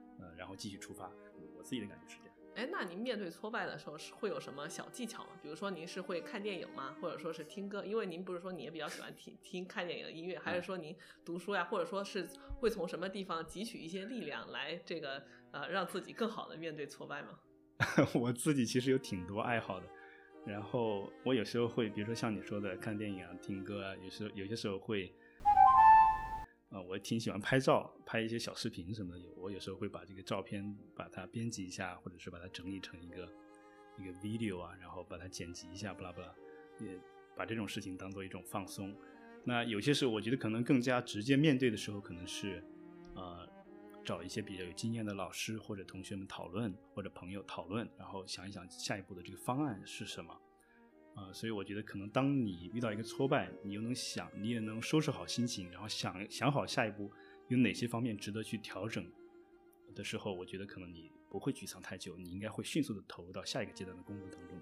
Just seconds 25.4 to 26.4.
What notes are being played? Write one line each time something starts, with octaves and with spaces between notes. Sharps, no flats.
G#5
G5
C6
A5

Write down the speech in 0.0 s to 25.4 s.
呃，然后继续出发。我自己的感觉是这样。哎，那您面对挫败的时候是会有什么小技巧吗？比如说您是会看电影吗？或者说是听歌？因为您不是说你也比较喜欢听听看电影的音乐，还是说您读书呀？或者说是会从什么地方汲取一些力量来这个呃让自己更好的面对挫败吗？我自己其实有挺多爱好的，然后我有时候会，比如说像你说的看电影啊、听歌啊，有时候有些时候会，